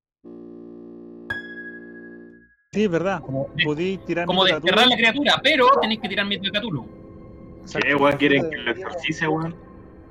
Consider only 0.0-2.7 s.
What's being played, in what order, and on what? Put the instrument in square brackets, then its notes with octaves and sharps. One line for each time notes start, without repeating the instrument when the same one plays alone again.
[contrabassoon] A#1
[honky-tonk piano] G#6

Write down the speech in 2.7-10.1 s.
Sí, es verdad. Como, de- Podí tirar como desterrar la criatura, pero tenéis que tirar mito de Cthulhu. ¿Qué, weón, quieren que lo exorcice, weón?